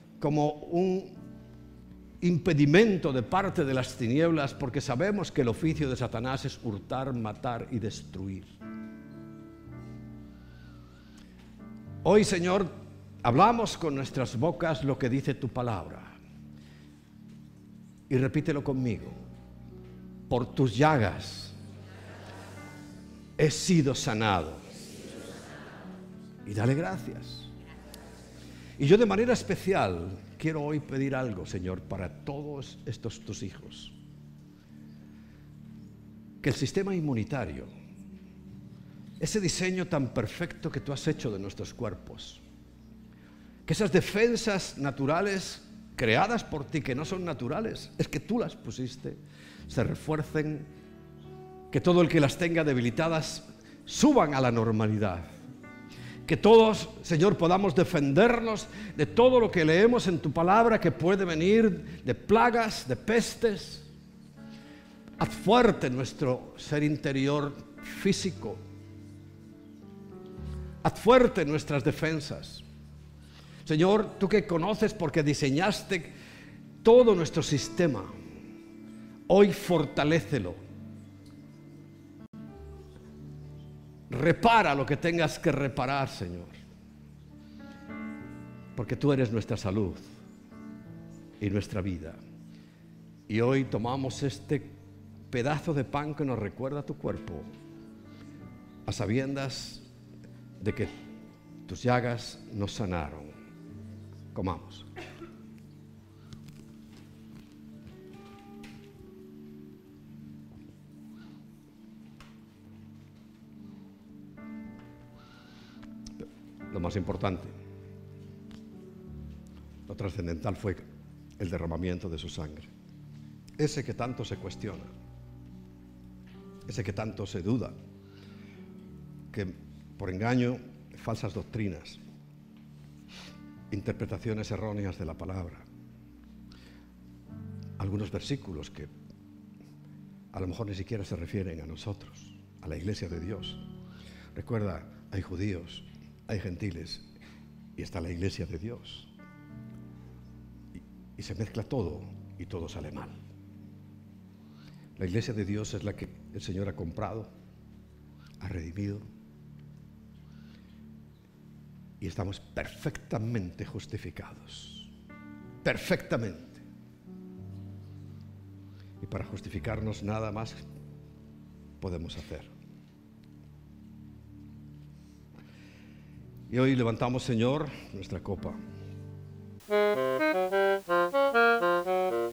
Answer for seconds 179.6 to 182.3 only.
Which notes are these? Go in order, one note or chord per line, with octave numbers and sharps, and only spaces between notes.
G#3
C3
D#4
F#3
G3
F3
C#4
A#3
F3
F#3
A#2